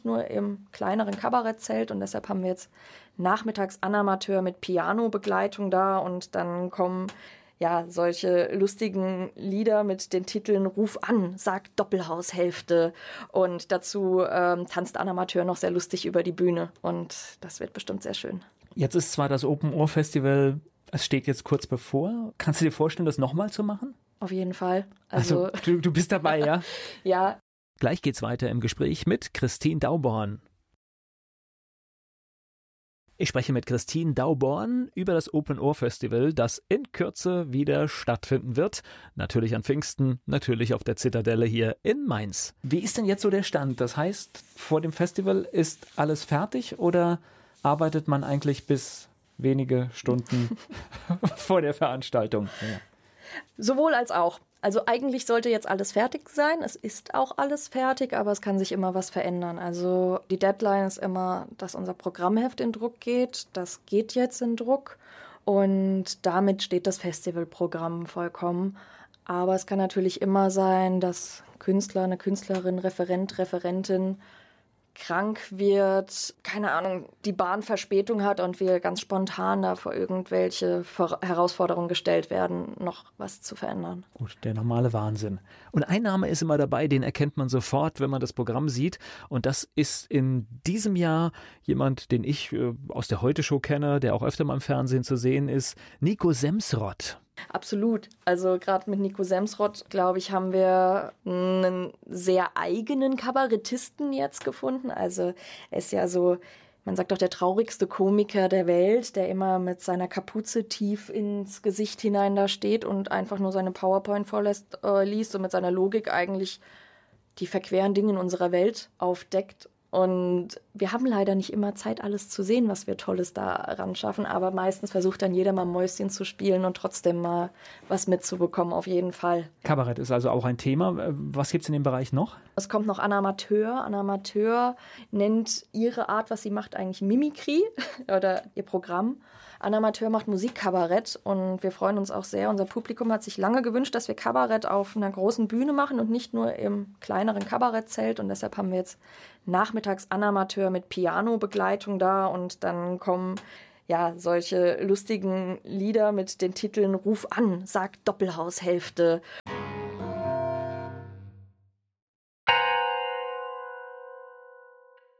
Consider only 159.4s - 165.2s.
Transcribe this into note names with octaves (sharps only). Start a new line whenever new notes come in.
C#2 G2 C#3 G#3 B3 A#5
C2 F#2 F4 A#4 E5
C3
B4 C5 F#5 G#5 A#5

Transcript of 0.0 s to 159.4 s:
nur im kleineren Kabarettzelt. Und deshalb haben wir jetzt nachmittags Anamateur mit Piano-Begleitung da und dann kommen ja, solche lustigen Lieder mit den Titeln Ruf an, sagt Doppelhaushälfte und dazu ähm, tanzt Anamateur noch sehr lustig über die Bühne und das wird bestimmt sehr schön. Jetzt ist zwar das Open Ohr Festival es steht jetzt kurz bevor. Kannst du dir vorstellen, das nochmal zu machen? Auf jeden Fall. Also, also du, du bist dabei, ja? ja. Gleich geht's weiter im Gespräch mit Christine Dauborn. Ich spreche mit Christine Dauborn über das Open Ohr Festival, das in Kürze wieder stattfinden wird. Natürlich an Pfingsten, natürlich auf der Zitadelle hier in Mainz. Wie ist denn jetzt so der Stand? Das heißt, vor dem Festival ist alles fertig oder arbeitet man eigentlich bis wenige Stunden vor der Veranstaltung. Ja. Sowohl als auch. Also eigentlich sollte jetzt alles fertig sein. Es ist auch alles fertig, aber es kann sich immer was verändern. Also die Deadline ist immer, dass unser Programmheft in Druck geht. Das geht jetzt in Druck und damit steht das Festivalprogramm vollkommen. Aber es kann natürlich immer sein, dass Künstler, eine Künstlerin, Referent, Referentin krank wird, keine Ahnung, die Bahn Verspätung hat und wir ganz spontan da vor irgendwelche Herausforderungen gestellt werden, noch was zu verändern. Gut, der normale Wahnsinn. Und ein Name ist immer dabei, den erkennt man sofort, wenn man das Programm sieht. Und das ist in diesem Jahr jemand, den ich äh, aus der Heute-Show kenne, der auch öfter mal im Fernsehen zu sehen ist, Nico Semsrott. Absolut. Also gerade mit Nico Semsrott, glaube ich, haben wir einen sehr eigenen Kabarettisten jetzt gefunden. Also er ist ja so, man sagt doch, der traurigste Komiker der Welt, der immer mit seiner Kapuze tief ins Gesicht hinein da steht und einfach nur seine PowerPoint vorlässt, äh, liest und mit seiner Logik eigentlich die verqueren Dinge in unserer Welt aufdeckt Und wir haben leider nicht immer Zeit, alles zu sehen, was wir Tolles da ran schaffen. Aber meistens versucht dann jeder mal Mäuschen zu spielen und trotzdem mal was mitzubekommen, auf jeden Fall. Kabarett ist also auch ein Thema. Was gibt es in dem Bereich noch? Es kommt noch Anna Amateur. Anna Amateur nennt ihre Art, was sie macht, eigentlich Mimikry oder ihr Programm. Anna Amateur macht Musikkabarett und wir freuen uns auch sehr. Unser Publikum hat sich lange gewünscht, dass wir Kabarett auf einer großen Bühne machen und nicht nur im kleineren Kabarettzelt. Und deshalb haben wir jetzt nachmittags Anna Amateur mit Piano-Begleitung da und dann kommen ja, solche lustigen Lieder mit den Titeln Ruf an, sagt Doppelhaushälfte